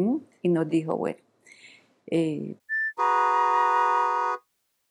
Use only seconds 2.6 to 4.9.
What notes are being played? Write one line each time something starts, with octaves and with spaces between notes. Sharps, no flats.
A6
F#4 G#4 B4 A#5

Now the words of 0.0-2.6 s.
y nos dijo, bueno, eh,